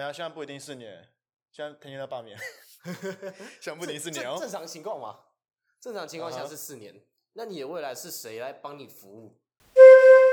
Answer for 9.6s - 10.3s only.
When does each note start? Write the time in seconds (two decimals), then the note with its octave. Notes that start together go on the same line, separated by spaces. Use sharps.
9.77 C5
10.00 C5